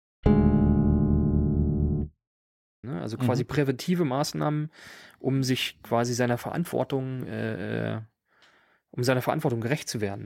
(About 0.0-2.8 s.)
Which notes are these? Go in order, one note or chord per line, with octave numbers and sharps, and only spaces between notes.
D#1 D2 G#3